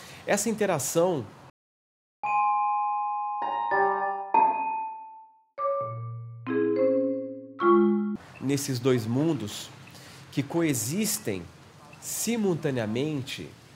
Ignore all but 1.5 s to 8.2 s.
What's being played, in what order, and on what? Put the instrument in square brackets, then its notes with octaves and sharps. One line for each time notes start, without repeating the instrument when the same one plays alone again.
[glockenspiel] G#5 C6 D#7
[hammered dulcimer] A#5
[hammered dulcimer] G3 [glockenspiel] A6
[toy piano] A5
[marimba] C#5 D6
A#2
C4 E4 G#4
C#4 C5
G#3 F4 C#6 E6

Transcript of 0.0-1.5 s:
Essa interação